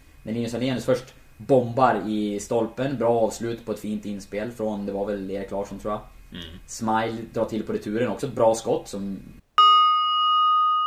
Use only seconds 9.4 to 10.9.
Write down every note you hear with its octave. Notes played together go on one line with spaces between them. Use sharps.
D#6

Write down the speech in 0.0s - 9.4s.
När Linus Alenius först bombar i stolpen, bra avslut på ett fint inspel från, det var väl Erik Larsson tror jag. Mm. Smile drar till på returen, också ett bra skott som